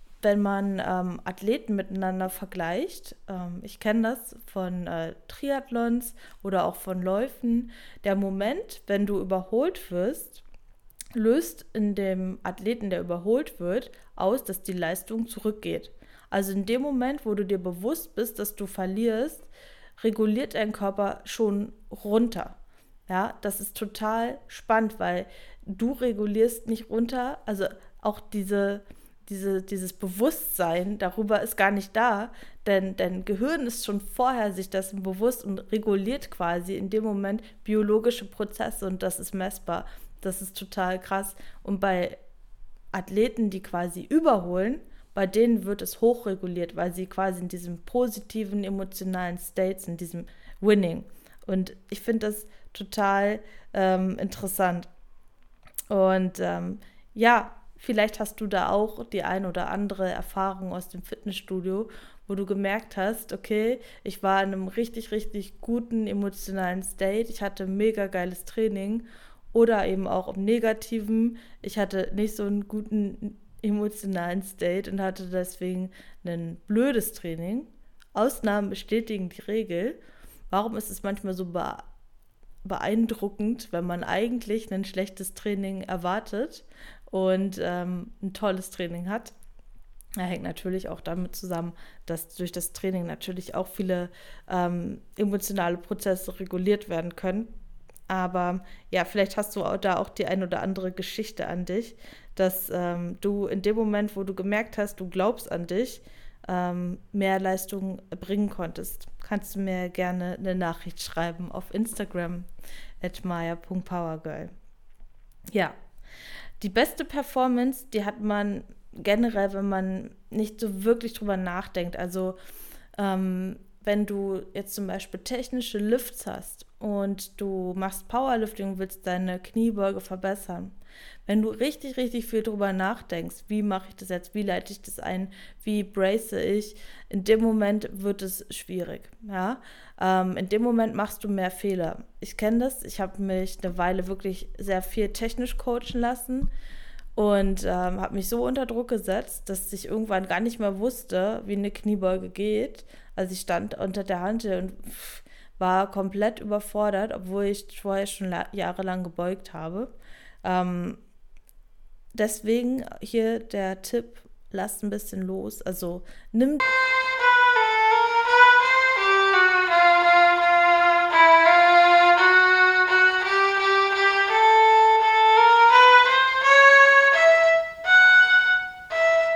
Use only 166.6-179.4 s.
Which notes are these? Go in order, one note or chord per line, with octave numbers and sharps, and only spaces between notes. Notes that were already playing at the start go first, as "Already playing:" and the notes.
Already playing: C5
B4
A4
A#4
B4
C5
G4
F#4
F4
F4
F4
E4
F4
F#4
F#4
G4
G4
G4
A4
A4
A#4
B4
C5
C#5
E5
F#5
E5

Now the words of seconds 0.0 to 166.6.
wenn man ähm, Athleten miteinander vergleicht, ähm, ich kenne das von äh, Triathlons oder auch von Läufen, der Moment, wenn du überholt wirst, löst in dem Athleten, der überholt wird, aus, dass die Leistung zurückgeht. Also in dem Moment, wo du dir bewusst bist, dass du verlierst, reguliert dein Körper schon runter. Ja, das ist total spannend, weil du regulierst nicht runter, also auch diese diese, dieses Bewusstsein darüber ist gar nicht da, denn dein Gehirn ist schon vorher sich dessen bewusst und reguliert quasi in dem Moment biologische Prozesse und das ist messbar. Das ist total krass. Und bei Athleten, die quasi überholen, bei denen wird es hochreguliert, weil sie quasi in diesem positiven emotionalen States, in diesem Winning. Und ich finde das total ähm, interessant. Und ähm, ja, Vielleicht hast du da auch die ein oder andere Erfahrung aus dem Fitnessstudio, wo du gemerkt hast, okay, ich war in einem richtig, richtig guten emotionalen State, ich hatte mega geiles Training oder eben auch im negativen, ich hatte nicht so einen guten emotionalen State und hatte deswegen ein blödes Training. Ausnahmen bestätigen die Regel. Warum ist es manchmal so beeindruckend, wenn man eigentlich ein schlechtes Training erwartet und ähm, ein tolles Training hat. Er hängt natürlich auch damit zusammen, dass durch das Training natürlich auch viele ähm, emotionale Prozesse reguliert werden können. Aber ja, vielleicht hast du auch da auch die ein oder andere Geschichte an dich, dass ähm, du in dem Moment, wo du gemerkt hast, du glaubst an dich, ähm, mehr Leistung bringen konntest. Kannst du mir gerne eine Nachricht schreiben auf Instagram at maya.powergirl. Ja, Die beste Performance, die hat man generell, wenn man nicht so wirklich drüber nachdenkt. Also ähm, wenn du jetzt zum Beispiel technische Lifts hast und du machst Powerlifting und willst deine Kniebeuge verbessern, wenn du richtig, richtig viel drüber nachdenkst, wie mache ich das jetzt, wie leite ich das ein, wie brace ich, in dem Moment wird es schwierig. Ja? Ähm, in dem Moment machst du mehr Fehler. Ich kenne das, ich habe mich eine Weile wirklich sehr viel technisch coachen lassen und ähm, habe mich so unter Druck gesetzt, dass ich irgendwann gar nicht mehr wusste, wie eine Kniebeuge geht. Also ich stand unter der Hand und war komplett überfordert, obwohl ich vorher schon jahrelang gebeugt habe. Ähm, deswegen hier der Tipp, lass ein bisschen los. Also nimm